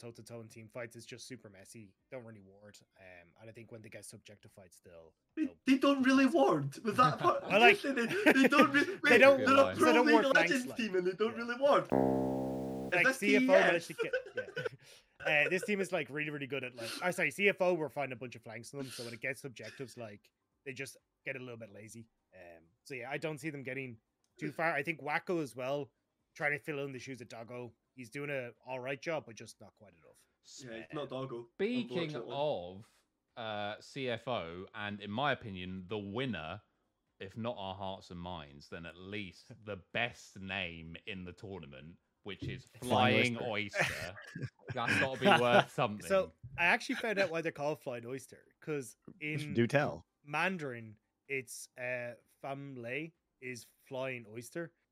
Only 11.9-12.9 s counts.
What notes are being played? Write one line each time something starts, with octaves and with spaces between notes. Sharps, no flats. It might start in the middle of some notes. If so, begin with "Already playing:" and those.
C2